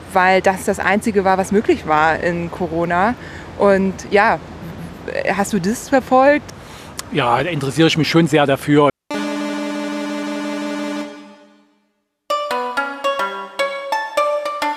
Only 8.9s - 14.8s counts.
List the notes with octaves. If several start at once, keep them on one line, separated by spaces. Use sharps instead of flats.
G#3 D4
D5
B3
C#4
C#5
G3
C#5
A5
D5
D5
D4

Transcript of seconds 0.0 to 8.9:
weil das das Einzige war, was möglich war in Corona. Und ja, Hast du das verfolgt? Ja, da interessiere ich mich schon sehr dafür.